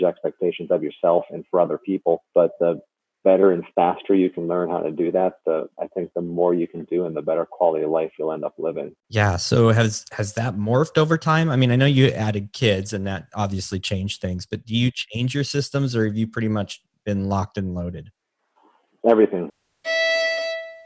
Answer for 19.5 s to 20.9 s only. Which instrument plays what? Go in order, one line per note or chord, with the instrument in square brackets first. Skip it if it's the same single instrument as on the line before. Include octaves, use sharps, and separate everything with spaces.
[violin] E5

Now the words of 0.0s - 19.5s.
expectations of yourself and for other people, but the better and faster you can learn how to do that, the I think the more you can do and the better quality of life you'll end up living. Yeah. So has has that morphed over time? I mean, I know you added kids and that obviously changed things, but do you change your systems or have you pretty much been locked and loaded? Everything's